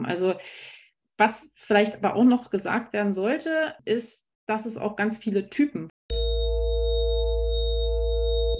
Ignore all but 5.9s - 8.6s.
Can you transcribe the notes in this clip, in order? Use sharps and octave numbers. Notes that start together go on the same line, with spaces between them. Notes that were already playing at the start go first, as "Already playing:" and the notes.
A1 A#4